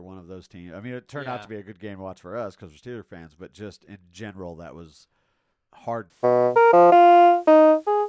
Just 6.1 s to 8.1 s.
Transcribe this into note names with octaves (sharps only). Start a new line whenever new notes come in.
B2
A#4
F3
F4
D#4
G#4